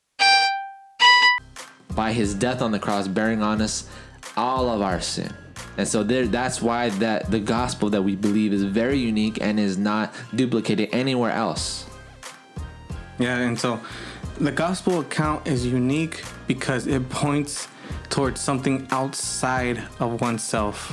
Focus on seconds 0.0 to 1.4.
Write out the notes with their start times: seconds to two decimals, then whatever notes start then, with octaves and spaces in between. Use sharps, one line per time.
0.19 G5
1.00 B5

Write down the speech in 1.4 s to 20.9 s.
by his death on the cross, bearing on us all of our sin. And so there, that's why that the gospel that we believe is very unique and is not duplicated anywhere else. Yeah, and so the gospel account is unique because it points towards something outside of oneself.